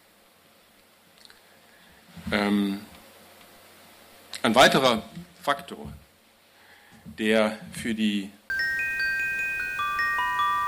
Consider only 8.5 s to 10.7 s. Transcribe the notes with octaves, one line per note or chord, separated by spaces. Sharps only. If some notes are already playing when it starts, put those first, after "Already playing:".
Already playing: G6
A#6
D#7
G6
D#7
D#7
F#6
D6
A#6
B5
D6